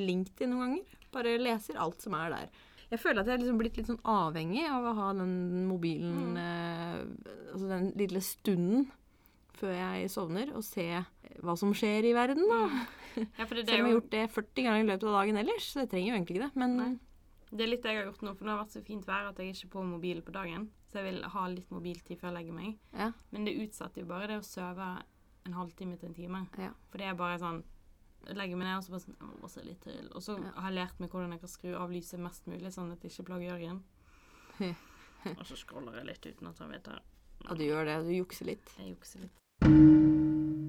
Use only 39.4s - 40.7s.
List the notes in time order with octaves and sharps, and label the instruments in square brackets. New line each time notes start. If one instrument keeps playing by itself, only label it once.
[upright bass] D3 D#4